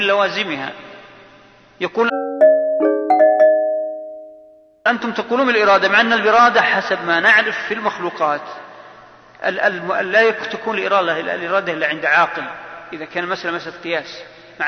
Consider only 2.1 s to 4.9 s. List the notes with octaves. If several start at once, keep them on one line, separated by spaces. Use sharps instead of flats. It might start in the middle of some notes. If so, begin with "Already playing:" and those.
Already playing: C#4 A#4 C#5
D#5
D#4 G#4 C#5
F#5
D#5
D#5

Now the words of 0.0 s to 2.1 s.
لوازمها. يقول